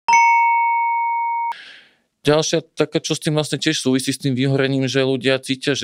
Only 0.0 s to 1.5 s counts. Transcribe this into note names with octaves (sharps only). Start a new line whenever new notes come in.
A#5 C#7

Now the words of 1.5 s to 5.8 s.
Ďalšia taká, čo s tým vlastne tiež súvisí s tým vyhorením, že ľudia cítia, že